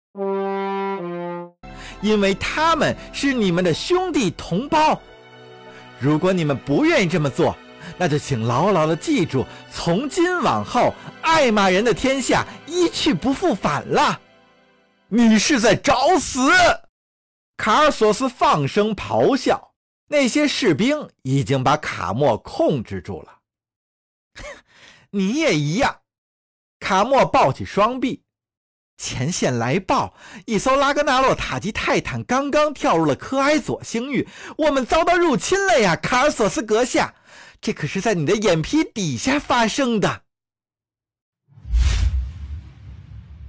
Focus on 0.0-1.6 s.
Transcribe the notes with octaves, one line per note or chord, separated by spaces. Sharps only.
G3
F3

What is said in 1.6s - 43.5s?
因为他们是你们的兄弟同胞。如果你们不愿意这么做，那就请牢牢的记住，从今往后，爱玛人的天下一去不复返了。你是在找死！卡尔索斯放声咆哮。那些士兵已经把卡莫控制住了。你也一样。卡莫抱起双臂。前线来报，一艘拉格纳洛塔吉泰坦刚刚跳入了科埃佐星域，我们遭到入侵了呀，卡尔索斯阁下！这可是在你的眼皮底下发生的。